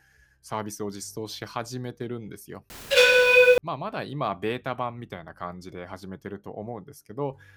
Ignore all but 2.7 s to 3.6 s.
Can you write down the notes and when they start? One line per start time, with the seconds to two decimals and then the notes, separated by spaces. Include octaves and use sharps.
2.91 C#5
2.96 B4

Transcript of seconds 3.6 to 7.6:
まあ、まだ今、ベータ版みたいな感じで始めてると思うんですけど、